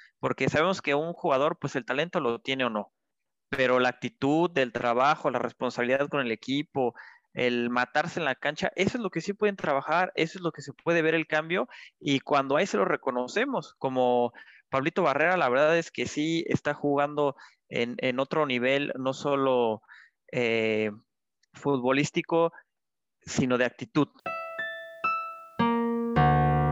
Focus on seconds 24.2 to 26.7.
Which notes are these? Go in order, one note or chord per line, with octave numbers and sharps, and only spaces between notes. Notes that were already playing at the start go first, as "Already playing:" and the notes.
E5
A6
E6
A#3
D2